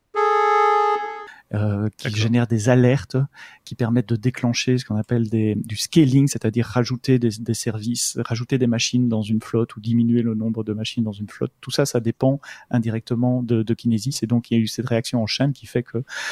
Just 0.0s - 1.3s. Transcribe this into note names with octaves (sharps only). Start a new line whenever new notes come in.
G#4 A4